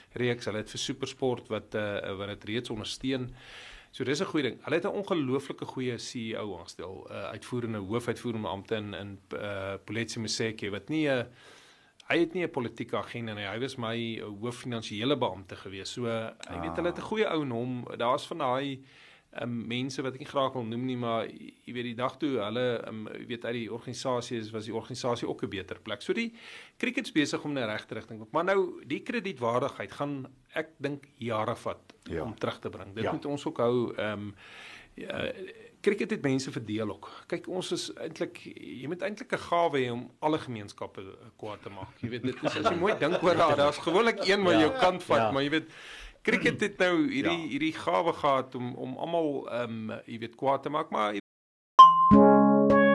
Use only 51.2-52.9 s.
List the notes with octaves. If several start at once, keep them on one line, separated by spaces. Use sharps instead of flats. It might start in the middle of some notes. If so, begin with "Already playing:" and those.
C6
G#3 C#4
C#5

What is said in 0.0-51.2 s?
reeks, hulle het vir supersport wat uh, wat dit reeds ondersteun. So dis 'n goeie ding. Hulle het 'n ongelooflike goeie CEO aangestel, 'n uh, uitvoerende hoofuitvoerende ampte in in uh, Poletsi Moseke wat nie 'n hy het nie 'n politieke agenda nie. Hy was my uh, hooffinansiële beampte gewees. So uh, jy weet hulle het 'n goeie ou en hom. Daar's van daai um, mense wat ek nie graag wil noem nie, maar jy weet die dag toe hulle um, jy weet uit die organisasie is was die organisasie ook 'n beter plek. So die cricket's besig om in 'n regte rigting. Maar nou die kredietwaardigheid gaan ek dink jare vat Ja. om terug te bring. Dit Ja. ja. moet ons ook hou ehm um, ja, cricket het mense verdeel ook. Kyk, ons is eintlik jy moet eintlik 'n gawe hê om alle gemeenskappe eh, kwaad te maak. Jy weet dit is as jy mooi dink oor daar, daar's gewoonlik een wat Ja. jou kant vat, Ja. maar jy weet cricket het nou hierdie Ja. hierdie gawe gehad om om almal ehm um, jy weet kwaad te maak, maar jy